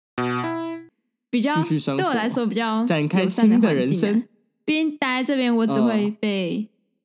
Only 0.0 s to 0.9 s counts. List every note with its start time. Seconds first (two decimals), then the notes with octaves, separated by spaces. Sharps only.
0.18 B2
0.44 E4